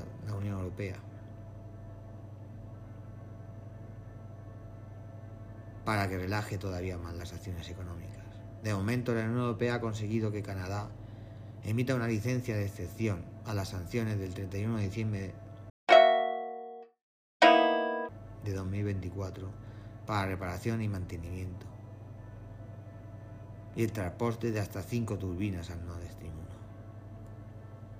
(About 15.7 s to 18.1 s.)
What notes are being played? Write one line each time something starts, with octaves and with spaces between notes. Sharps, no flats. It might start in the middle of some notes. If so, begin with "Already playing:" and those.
A#3 F#4 E5
A#3 B3 D#4 E4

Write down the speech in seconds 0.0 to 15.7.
la Unión Europea. Para que relaje todavía más las acciones económicas. De momento, la Unión Europea ha conseguido que Canadá emita una licencia de excepción a las sanciones del 31 de diciembre